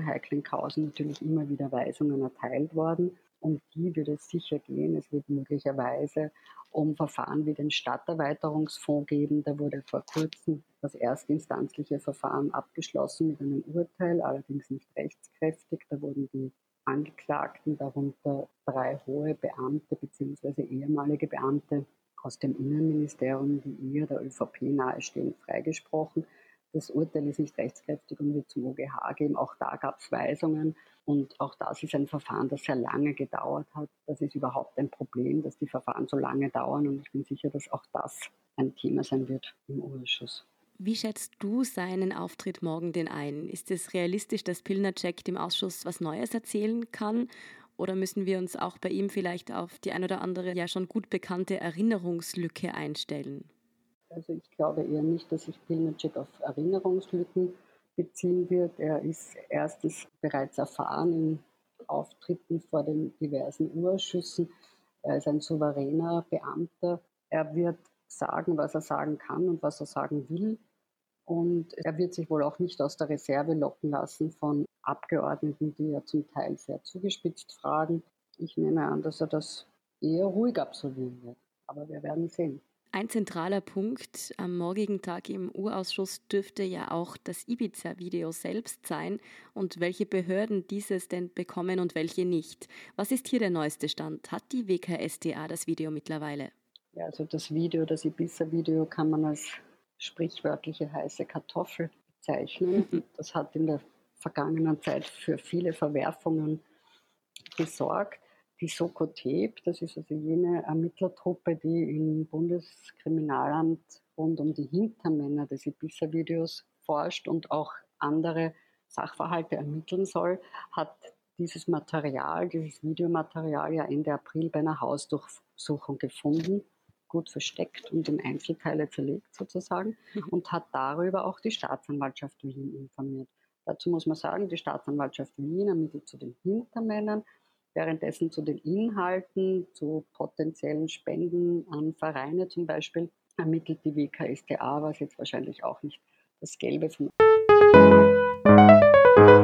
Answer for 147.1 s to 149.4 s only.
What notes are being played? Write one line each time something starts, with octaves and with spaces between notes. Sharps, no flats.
A4
G#4
G#4
F#2 E3 G#3 B4
B4
G#2 G#3 D5
F#5
E5
D5
C#5
B4
G#2 G#3 G#4
B4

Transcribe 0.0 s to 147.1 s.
heiklen Kausen natürlich immer wieder Weisungen erteilt worden. Um die wird es sicher gehen. Es wird möglicherweise um Verfahren wie den Stadterweiterungsfonds geben. Da wurde vor kurzem das erstinstanzliche Verfahren abgeschlossen mit einem Urteil, allerdings nicht rechtskräftig. Da wurden die Angeklagten, darunter drei hohe Beamte bzw. ehemalige Beamte aus dem Innenministerium, die eher der ÖVP nahestehen, freigesprochen. Das Urteil ist nicht rechtskräftig und wird zum OGH gehen. Auch da gab es Weisungen. Und auch das ist ein Verfahren, das sehr lange gedauert hat. Das ist überhaupt ein Problem, dass die Verfahren so lange dauern. Und ich bin sicher, dass auch das ein Thema sein wird im Ausschuss. Wie schätzt du seinen Auftritt morgen denn ein? Ist es realistisch, dass Pilnacek dem Ausschuss was Neues erzählen kann? Oder müssen wir uns auch bei ihm vielleicht auf die ein oder andere ja schon gut bekannte Erinnerungslücke einstellen? Also ich glaube eher nicht, dass sich Pilnacek auf Erinnerungslücken beziehen wird. Er ist erstens bereits erfahren in Auftritten vor den diversen Urschüssen. Er ist ein souveräner Beamter. Er wird sagen, was er sagen kann und was er sagen will. Und er wird sich wohl auch nicht aus der Reserve locken lassen von Abgeordneten, die ja zum Teil sehr zugespitzt fragen. Ich nehme an, dass er das eher ruhig absolvieren wird. Aber wir werden sehen. Ein zentraler Punkt am morgigen Tag im Urausschuss dürfte ja auch das Ibiza-Video selbst sein und welche Behörden dieses denn bekommen und welche nicht. Was ist hier der neueste Stand? Hat die WKSDA das Video mittlerweile? Ja, also das Video, das Ibiza-Video kann man als sprichwörtliche heiße Kartoffel bezeichnen. Mhm. Das hat in der vergangenen Zeit für viele Verwerfungen gesorgt die Sokotep, das ist also jene Ermittlertruppe, die im Bundeskriminalamt rund um die Hintermänner des Ibiza-Videos forscht und auch andere Sachverhalte ermitteln soll, hat dieses Material, dieses Videomaterial ja Ende April bei einer Hausdurchsuchung gefunden, gut versteckt und in Einzelteile zerlegt sozusagen mhm. und hat darüber auch die Staatsanwaltschaft Wien informiert. Dazu muss man sagen, die Staatsanwaltschaft Wien ermittelt zu den Hintermännern, Währenddessen zu den Inhalten, zu potenziellen Spenden an Vereine zum Beispiel, ermittelt die WKStA, was jetzt wahrscheinlich auch nicht das Gelbe vom